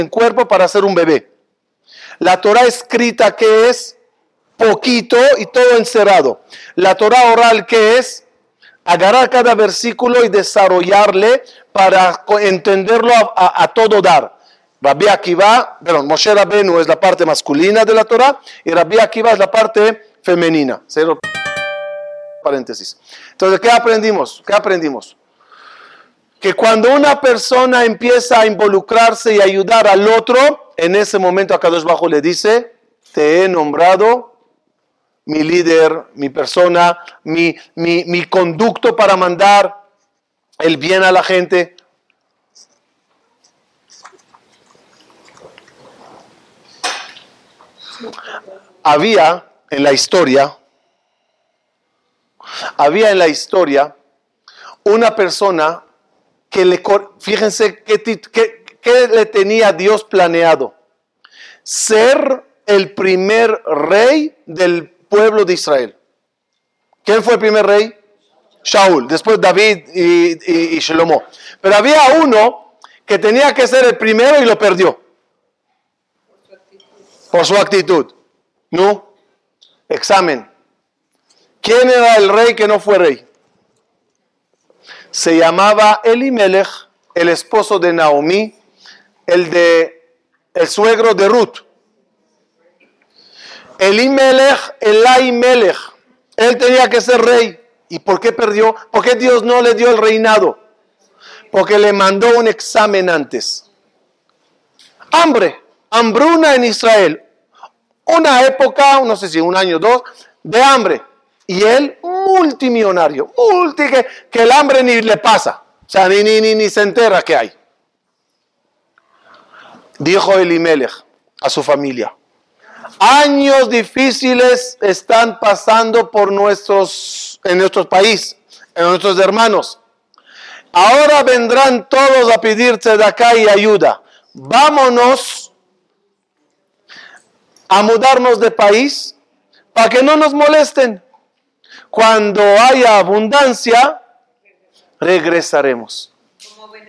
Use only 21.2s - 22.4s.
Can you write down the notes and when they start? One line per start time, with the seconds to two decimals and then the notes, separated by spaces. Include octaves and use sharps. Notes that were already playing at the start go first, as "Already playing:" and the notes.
21.24 D#5
21.34 G5
21.45 D5
21.56 G5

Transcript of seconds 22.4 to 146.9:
paréntesis. Entonces, ¿qué aprendimos? ¿Qué aprendimos? Que cuando una persona empieza a involucrarse y ayudar al otro, en ese momento a Kadosh Bajo le dice, te he nombrado mi líder, mi persona, mi, mi, mi conducto para mandar, el bien a la gente. Había en la historia, había en la historia una persona que le, fíjense qué, qué le tenía Dios planeado. Ser el primer rey del pueblo de Israel. ¿Quién fue el primer rey? Shaul, después David y, y, Pero había uno que tenía que ser el primero y lo perdió. Por su actitud. ¿No? Examen. ¿Quién era el rey que no fue rey? Se llamaba Elimelech, el esposo de Naomi, el de el suegro de Ruth. Elimelech, Elaimelech. Él tenía que ser rey. ¿Y por qué perdió? ¿Por qué Dios no le dio el reinado? Porque le mandó un examen antes. Hambre, hambruna en Israel. Una época, no sé si un año o dos, de hambre. Y él, multimillonario, multi, que, el hambre ni le pasa. O sea, ni, ni, ni, se entera que hay. Dijo Elimelech a su familia, años difíciles están pasando por nuestros, en nuestro país, en nuestros hermanos. Ahora vendrán todos a pedirse de acá y ayuda. Vámonos a mudarnos de país para que no nos molesten. Cuando haya abundancia, regresaremos.